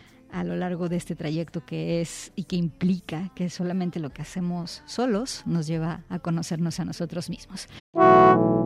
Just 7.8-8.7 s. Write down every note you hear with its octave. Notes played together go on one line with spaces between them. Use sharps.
B1 A2 E3 E4 F#4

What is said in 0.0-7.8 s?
a lo largo de este trayecto que es y que implica que solamente lo que hacemos solos nos lleva a conocernos a nosotros mismos.